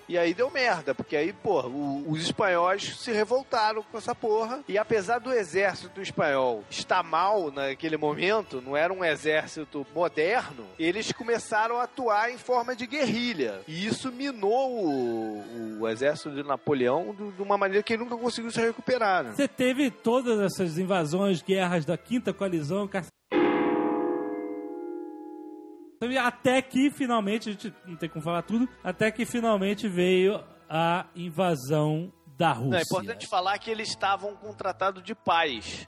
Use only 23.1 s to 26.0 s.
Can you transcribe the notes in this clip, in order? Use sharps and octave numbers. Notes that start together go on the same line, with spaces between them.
D4 D#4 F4 G#4 B4